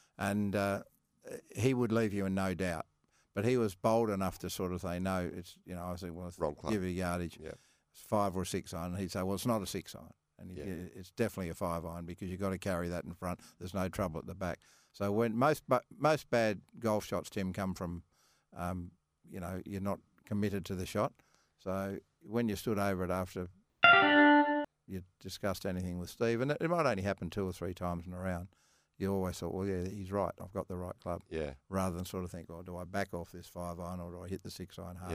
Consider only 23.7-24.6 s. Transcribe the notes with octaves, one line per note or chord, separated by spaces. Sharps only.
F5
G4
D4